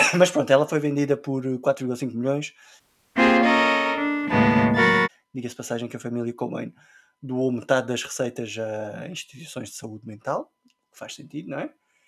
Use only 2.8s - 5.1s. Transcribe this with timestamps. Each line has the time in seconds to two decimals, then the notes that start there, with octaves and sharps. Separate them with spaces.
3.15 A#3 C4 F4 G4 G#4 C5
3.44 C#4 A4 A#4 D#5
3.96 D4
4.30 D#2 A2 C#3 G#3 B3 A5
4.76 F#3 F#4 A#4 B5 A6